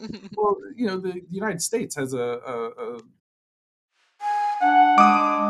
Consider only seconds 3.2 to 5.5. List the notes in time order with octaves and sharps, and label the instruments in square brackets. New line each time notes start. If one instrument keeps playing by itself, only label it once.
[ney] G#5
[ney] D4 [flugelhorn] F#5
[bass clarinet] G#3 [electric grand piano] D6 D#6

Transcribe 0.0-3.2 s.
well, you know, the, the, United States has a, a,